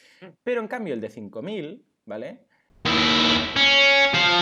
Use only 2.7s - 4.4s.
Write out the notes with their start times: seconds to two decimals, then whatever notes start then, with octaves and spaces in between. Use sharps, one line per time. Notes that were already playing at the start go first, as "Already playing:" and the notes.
2.86 D#2 E4
3.56 C#4
4.14 F3 F5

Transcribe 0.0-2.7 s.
Mm. Pero en cambio el de 5000, ¿vale?